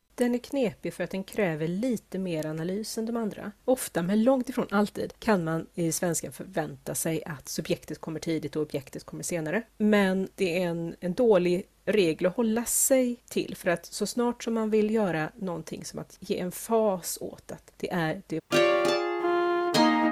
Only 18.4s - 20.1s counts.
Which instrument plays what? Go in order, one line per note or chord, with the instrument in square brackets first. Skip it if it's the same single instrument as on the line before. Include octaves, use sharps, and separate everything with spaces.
[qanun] F4 G4 C#5 [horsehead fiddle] D5
[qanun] G#4 A5
[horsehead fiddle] F4
[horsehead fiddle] A#3 D#4 [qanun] D#5 G#5 C6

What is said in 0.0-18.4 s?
Den är knepig för att den kräver lite mer analys än de andra. Ofta, men långt ifrån alltid, kan man i svenska förvänta sig att subjektet kommer tidigt och objektet kommer senare. Men det är en, en dålig regel att hålla sig till för att så snart som man vill göra någonting som att ge en fas åt att det är det